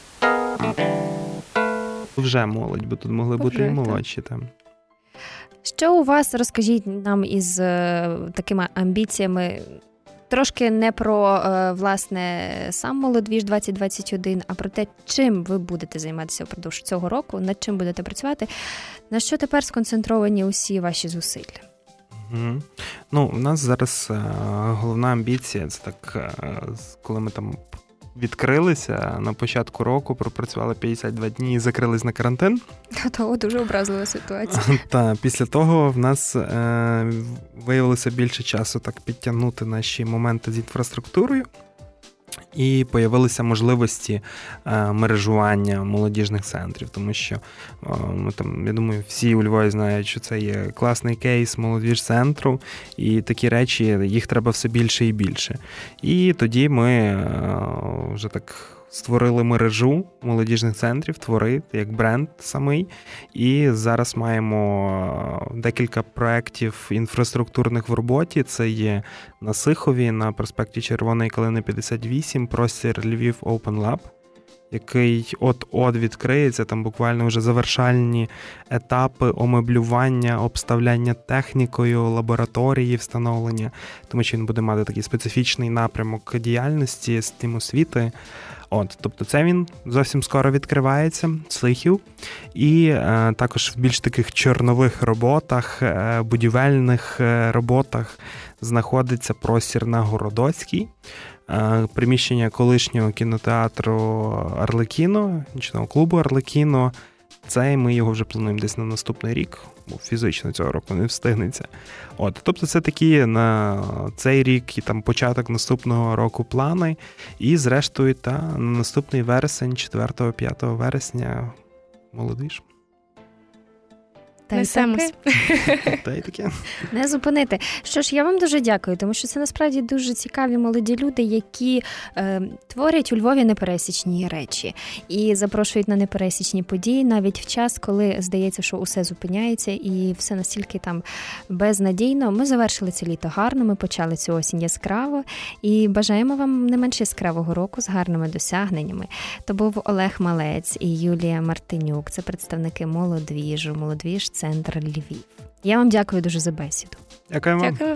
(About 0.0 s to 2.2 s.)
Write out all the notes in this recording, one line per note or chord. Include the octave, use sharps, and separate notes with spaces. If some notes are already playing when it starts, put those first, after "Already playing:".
B3 G#4 A#4 D#5 F5
A#1 A3
D3 E3 G3
A3 B4 F5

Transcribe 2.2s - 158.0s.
вже молодь, бо тут могли бути вже, і молодші там. Що у вас розкажіть нам із е, такими амбіціями Трошки не про е, власне сам молодвіж 2021, а про те, чим ви будете займатися впродовж цього року, над чим будете працювати. На що тепер сконцентровані усі ваші зусилля? Угу. Ну, у нас зараз е, головна амбіція це так, е, коли ми там відкрилися на початку року, пропрацювали 52 дні і закрились на карантин. Того дуже образлива ситуація. Та після того в нас е, виявилося більше часу так підтягнути наші моменти з інфраструктурою. І появилися можливості е, мережування молодіжних центрів, тому що е, ми там, я думаю, всі у Львові знають, що це є класний кейс молодіж центру, і такі речі їх треба все більше і більше. І тоді ми е, вже так створили мережу молодіжних центрів, творити як бренд самий. І зараз маємо е, декілька проєктів інфраструктурних в роботі. Це є на Сихові, на проспекті Червоної Калини 58, простір Львів Open Lab. Який от-от відкриється, там буквально вже завершальні етапи омеблювання, обставляння технікою, лабораторії, встановлення, тому що він буде мати такий специфічний напрямок діяльності з тим освіти. От, Тобто це він зовсім скоро відкривається, слихів. І е, також в більш таких чорнових роботах, е, будівельних е, роботах знаходиться простір на Городоцькій, е, приміщення колишнього кінотеатру Арлекіно, нічного клубу Арлекіно. Це ми його вже плануємо десь на наступний рік, бо фізично цього року не встигнеться. От, Тобто, це такі на цей рік і там початок наступного року плани. І, зрештою, та на наступний вересень, 4-5 вересня, молодиш. Та таке. Та й таке. Не зупинити. Що ж, я вам дуже дякую, тому що це насправді дуже цікаві молоді люди, які е, творять у Львові непересічні речі і запрошують на непересічні події навіть в час, коли здається, що усе зупиняється, і все настільки там безнадійно. Ми завершили це літо гарно. Ми почали цю осінь яскраво і бажаємо вам не менш яскравого року з гарними досягненнями. То був Олег Малець і Юлія Мартинюк. Це представники молодвіжу, молодвіж центр Львів. Я вам дякую дуже за бесіду. Дякую вам. Дякую